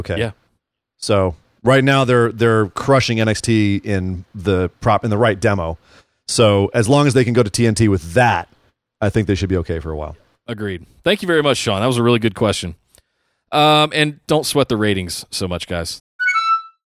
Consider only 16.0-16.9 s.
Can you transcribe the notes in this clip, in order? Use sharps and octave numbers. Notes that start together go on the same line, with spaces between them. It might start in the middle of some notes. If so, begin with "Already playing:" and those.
F#6
C#7
E6